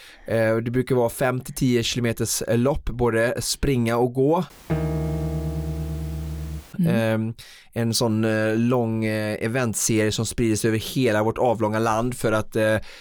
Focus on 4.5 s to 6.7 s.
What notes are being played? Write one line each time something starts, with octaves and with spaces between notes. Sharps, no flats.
D2 D#3 E3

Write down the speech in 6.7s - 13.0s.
Mm. Eh, en sån eh, lång eh, eventserie som sprider sig över hela vårt avlånga land för att eh,